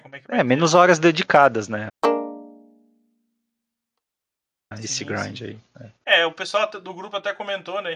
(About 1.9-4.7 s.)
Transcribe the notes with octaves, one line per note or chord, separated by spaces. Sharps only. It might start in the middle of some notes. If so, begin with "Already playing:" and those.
G#3 A#3 D4